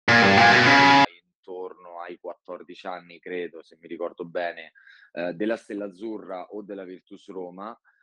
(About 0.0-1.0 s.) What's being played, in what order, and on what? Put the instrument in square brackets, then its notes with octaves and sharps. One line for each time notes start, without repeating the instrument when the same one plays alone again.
[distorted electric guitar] A#2
G2
A#2
B2
C#3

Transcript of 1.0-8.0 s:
intorno ai 14 anni, credo, se mi ricordo bene, eh, della Stella Azzurra o della Virtus Roma,